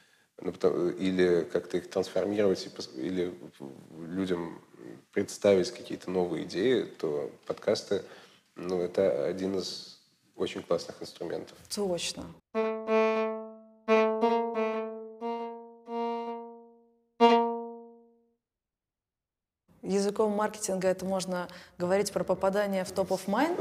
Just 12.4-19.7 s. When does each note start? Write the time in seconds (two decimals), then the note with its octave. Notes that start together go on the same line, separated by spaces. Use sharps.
12.55 A3
12.88 A3
13.88 A3
14.22 A#3
14.55 A3
15.22 A#3
15.88 A#3
17.21 A#3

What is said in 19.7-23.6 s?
Языком маркетинга это можно говорить про попадание в топ of mind.